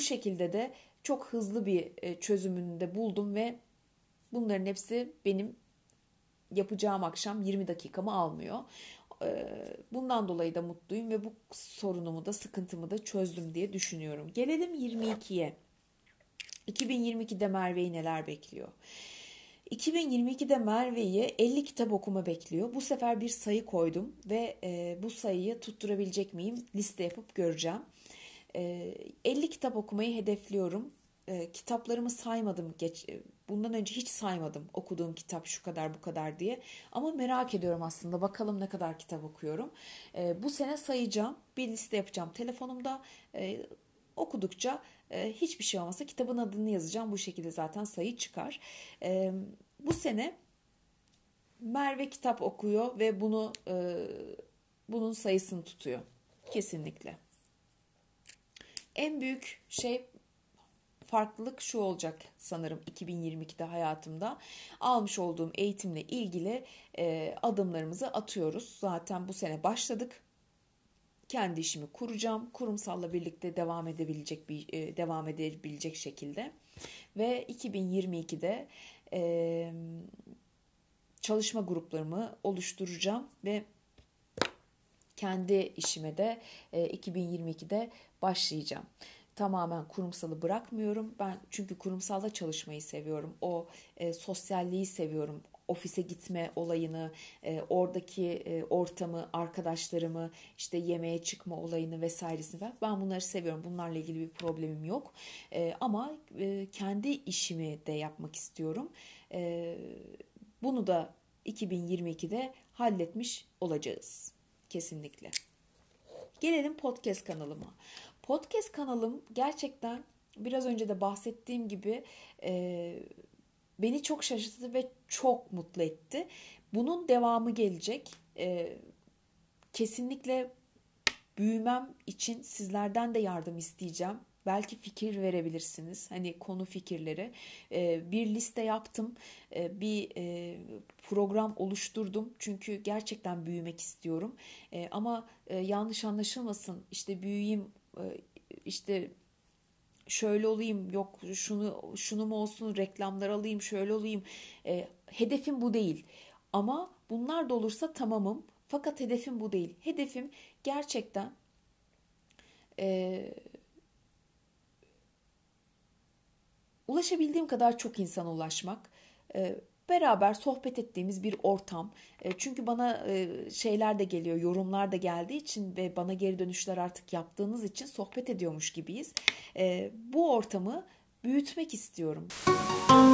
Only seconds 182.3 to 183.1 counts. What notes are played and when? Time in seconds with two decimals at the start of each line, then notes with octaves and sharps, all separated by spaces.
182.47 F#4
182.69 A#5
182.89 C4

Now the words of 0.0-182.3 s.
şekilde de çok hızlı bir e, çözümünü de buldum ve bunların hepsi benim yapacağım akşam 20 dakikamı almıyor. E, bundan dolayı da mutluyum ve bu sorunumu da sıkıntımı da çözdüm diye düşünüyorum. Gelelim 22'ye. 2022'de Merve'yi neler bekliyor? 2022'de Merve'yi 50 kitap okuma bekliyor. Bu sefer bir sayı koydum ve e, bu sayıyı tutturabilecek miyim liste yapıp göreceğim. E, 50 kitap okumayı hedefliyorum. E, kitaplarımı saymadım geç e, bundan önce hiç saymadım okuduğum kitap şu kadar bu kadar diye ama merak ediyorum aslında bakalım ne kadar kitap okuyorum e, bu sene sayacağım bir liste yapacağım telefonumda e, okudukça e, hiçbir şey olmasa kitabın adını yazacağım. Bu şekilde zaten sayı çıkar. E, bu sene Merve kitap okuyor ve bunu e, bunun sayısını tutuyor. Kesinlikle. En büyük şey farklılık şu olacak sanırım 2022'de hayatımda almış olduğum eğitimle ilgili e, adımlarımızı atıyoruz. Zaten bu sene başladık kendi işimi kuracağım. Kurumsalla birlikte devam edebilecek bir e, devam edebilecek şekilde ve 2022'de e, çalışma gruplarımı oluşturacağım ve kendi işime de e, 2022'de başlayacağım tamamen kurumsalı bırakmıyorum. Ben çünkü kurumsalda çalışmayı seviyorum. O e, sosyalliği seviyorum ofise gitme olayını, e, oradaki e, ortamı, arkadaşlarımı, işte yemeğe çıkma olayını vesairesini falan ben bunları seviyorum. Bunlarla ilgili bir problemim yok. E, ama e, kendi işimi de yapmak istiyorum. E, bunu da 2022'de halletmiş olacağız. Kesinlikle. Gelelim podcast kanalıma. Podcast kanalım gerçekten biraz önce de bahsettiğim gibi e, beni çok şaşırttı ve çok mutlu etti. Bunun devamı gelecek. Ee, kesinlikle büyümem için sizlerden de yardım isteyeceğim. Belki fikir verebilirsiniz. Hani konu fikirleri. Ee, bir liste yaptım. Ee, bir e, program oluşturdum. Çünkü gerçekten büyümek istiyorum. Ee, ama e, yanlış anlaşılmasın. İşte büyüyeyim, e, işte şöyle olayım yok şunu şunu mu olsun reklamlar alayım şöyle olayım. E, hedefim bu değil. Ama bunlar da olursa tamamım. Fakat hedefim bu değil. Hedefim gerçekten e, ulaşabildiğim kadar çok insana ulaşmak. E, beraber sohbet ettiğimiz bir ortam. E, çünkü bana e, şeyler de geliyor, yorumlar da geldiği için ve bana geri dönüşler artık yaptığınız için sohbet ediyormuş gibiyiz. E, bu ortamı büyütmek istiyorum.